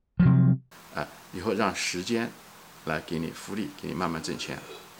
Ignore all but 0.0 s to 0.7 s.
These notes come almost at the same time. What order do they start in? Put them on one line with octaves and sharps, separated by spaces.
F3 F#3 C3